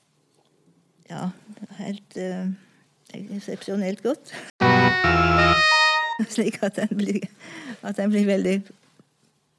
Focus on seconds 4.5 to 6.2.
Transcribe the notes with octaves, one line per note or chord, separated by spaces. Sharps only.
G2 B2 F#3 F#4
E2 F4 E6
D#5
A#5